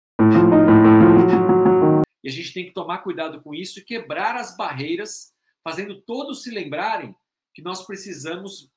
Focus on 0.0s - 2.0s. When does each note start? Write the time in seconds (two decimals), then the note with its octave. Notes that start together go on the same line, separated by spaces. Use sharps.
0.19 A2
0.35 F3
0.52 D#4
0.68 A2
0.84 A2
1.00 F3
1.16 F#3
1.33 F#3
1.49 F#3
1.65 F#3
1.81 D#3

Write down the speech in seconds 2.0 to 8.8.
E a gente tem que tomar cuidado com isso e quebrar as barreiras fazendo todos se lembrarem que nós precisamos